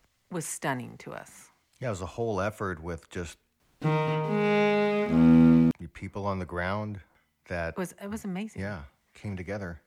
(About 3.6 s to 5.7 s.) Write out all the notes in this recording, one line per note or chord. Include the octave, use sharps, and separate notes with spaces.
D#3
G#3
E2